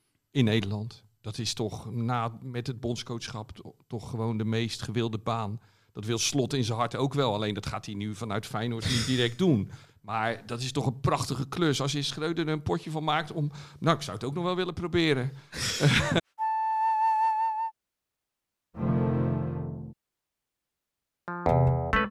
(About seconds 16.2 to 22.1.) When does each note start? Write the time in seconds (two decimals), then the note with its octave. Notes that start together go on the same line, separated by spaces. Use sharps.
16.39 A5
18.77 F1 D3 D#3 F3 A3
21.28 F3
21.46 E2 C3 B3
21.67 D#3
21.93 G#3 A3 C#4 B4